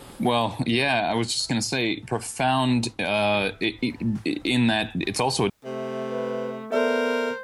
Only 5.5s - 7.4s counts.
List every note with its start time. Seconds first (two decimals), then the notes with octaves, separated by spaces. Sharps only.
5.65 C3 A3
6.10 B4
6.72 B3 A4 A#4 C5 D5 E5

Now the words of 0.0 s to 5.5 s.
Well, yeah, I was just going to say profound uh, in that it's also a